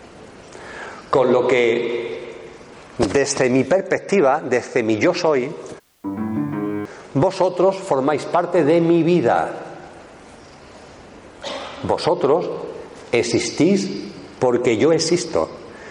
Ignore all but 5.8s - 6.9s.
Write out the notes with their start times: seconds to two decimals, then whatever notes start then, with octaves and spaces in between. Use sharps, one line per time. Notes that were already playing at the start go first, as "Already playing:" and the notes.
6.04 G2
6.17 A2
6.36 D3
6.53 G#2